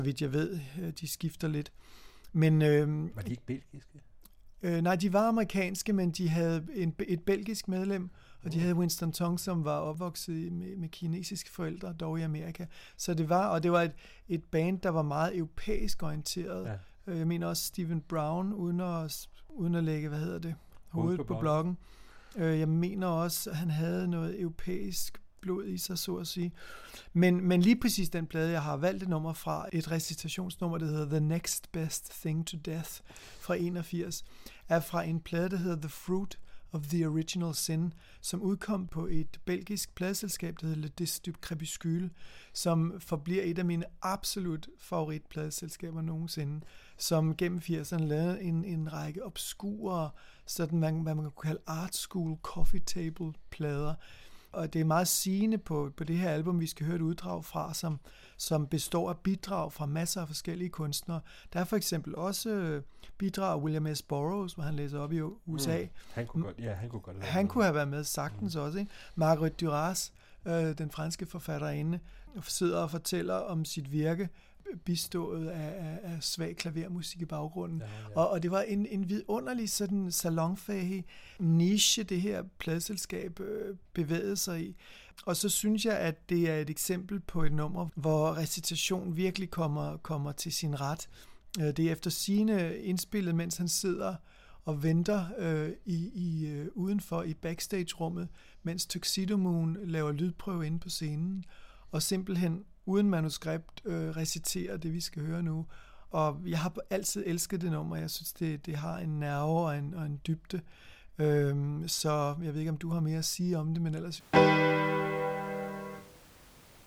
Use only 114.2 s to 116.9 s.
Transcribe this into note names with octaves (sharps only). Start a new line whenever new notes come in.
D#3 G3 B4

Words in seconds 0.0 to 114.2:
vidt jeg ved, øh, de skifter lidt. Men, øh, Var de ikke belgiske? Øh, nej, de var amerikanske, men de havde en, et belgisk medlem, og de havde Winston Tong, som var opvokset med, med kinesiske forældre, dog i Amerika. Så det var, og det var et, et band, der var meget europæisk orienteret. Ja. Øh, jeg mener også Stephen Brown, uden at, uden at lægge, hvad hedder det, hovedet på, på bloggen. Øh, jeg mener også, at han havde noget europæisk blod i sig, så at sige. Men, men lige præcis den plade, jeg har valgt et nummer fra, et recitationsnummer, der hedder The Next Best Thing to Death fra 81, er fra en plade, der hedder The Fruit of the Original Sin, som udkom på et belgisk pladeselskab, der hedder Le Disc Crepuscule, som forbliver et af mine absolut favoritpladselskaber nogensinde, som gennem 80'erne lavede en, en række obskure, sådan man, hvad man kan kalde art school coffee table plader, og det er meget sigende på, på det her album, vi skal høre et uddrag fra, som, som består af bidrag fra masser af forskellige kunstnere. Der er for eksempel også øh, bidrag af William S. Burroughs, hvor han læser op i USA. Mm. Han kunne godt, ja, han kunne godt have Han kunne have været med sagtens mm. også. Ikke? Margaret Duras, øh, den franske forfatterinde, sidder og fortæller om sit virke bistået af, af, af svag klavermusik i baggrunden. Ja, ja. Og, og det var en, en vidunderlig sådan salonfag niche, det her pladselskab øh, bevægede sig i. Og så synes jeg, at det er et eksempel på et nummer, hvor recitation virkelig kommer, kommer til sin ret. Øh, det er efter sine indspillet, mens han sidder og venter øh, i, i øh, udenfor i backstage-rummet, mens Tuxedo Moon laver lydprøve inde på scenen, og simpelthen uden manuskript øh, reciterer det, vi skal høre nu. Og jeg har altid elsket det nummer. Jeg synes, det, det har en nerve og en, og en dybde. Øhm, så jeg ved ikke, om du har mere at sige om det, men ellers